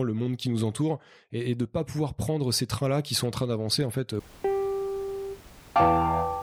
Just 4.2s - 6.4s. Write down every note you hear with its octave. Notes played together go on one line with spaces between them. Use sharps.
G4
E2 F5 G5 A5 D6